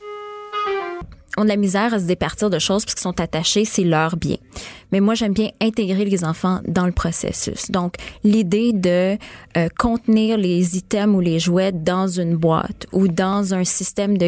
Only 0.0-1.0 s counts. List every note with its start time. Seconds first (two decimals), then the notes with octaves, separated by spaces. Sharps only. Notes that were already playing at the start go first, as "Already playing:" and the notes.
Already playing: G#4
0.52 G#4
0.66 G4
0.79 F4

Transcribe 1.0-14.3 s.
ont de la misère à se départir de choses parce qu'ils sont attachés, c'est leur bien. Mais moi, j'aime bien intégrer les enfants dans le processus. Donc, l'idée de euh, contenir les items ou les jouets dans une boîte ou dans un système de